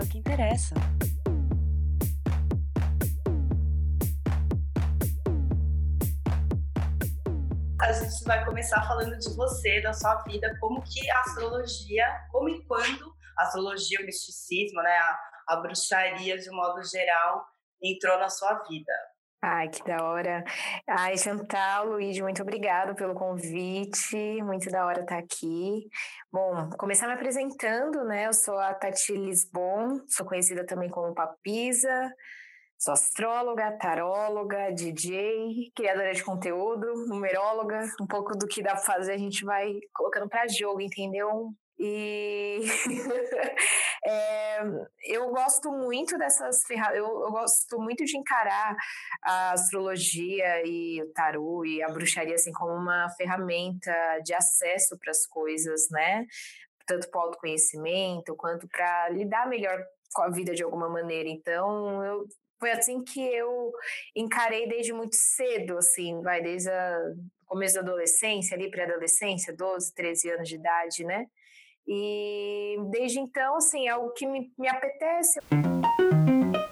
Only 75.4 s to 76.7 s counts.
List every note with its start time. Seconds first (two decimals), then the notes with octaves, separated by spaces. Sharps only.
75.52 D3
75.64 F2
75.84 A#5
75.99 F#4
76.11 D#3
76.27 C4
76.41 F#2
76.54 D#5